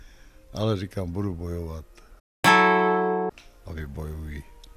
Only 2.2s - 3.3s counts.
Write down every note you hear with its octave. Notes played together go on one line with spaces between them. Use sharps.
F#3 E4 A4